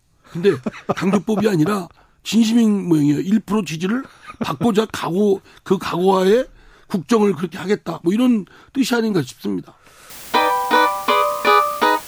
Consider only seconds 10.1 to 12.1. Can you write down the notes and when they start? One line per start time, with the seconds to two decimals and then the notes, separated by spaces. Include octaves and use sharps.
10.34 D#4 B4 D5 G5 B5
10.71 D#4 B4 D5
11.08 G#4 B4 D5 C6 D#6
11.45 G#4 B4 D5
11.82 D#4 G#4 B4 D#5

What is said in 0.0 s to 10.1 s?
근데 강조법이 아니라 진심인 모양이에요. 1% 지지를 받고자 각오 그 각오하에 국정을 그렇게 하겠다. 뭐 이런 뜻이 아닌가 싶습니다.